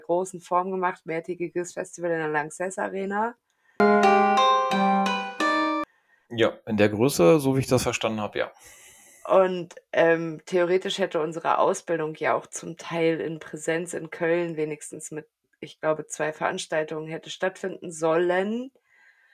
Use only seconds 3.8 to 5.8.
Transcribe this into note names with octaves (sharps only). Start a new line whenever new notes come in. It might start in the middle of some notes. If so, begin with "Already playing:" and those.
Already playing: G#3 F5
G4
C5
G3 G5
B4
D#4 D5